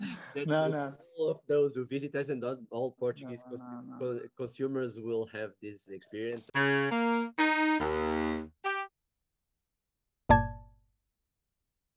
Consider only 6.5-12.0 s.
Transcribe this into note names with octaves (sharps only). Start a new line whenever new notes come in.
C#3
A#3
D#4
D#2
G4
G1 A#2 D5 A5 G#6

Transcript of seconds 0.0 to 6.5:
that no, no. all of those who visit us and all, all Portuguese No, cons- no, no. co- consumers will have this experience.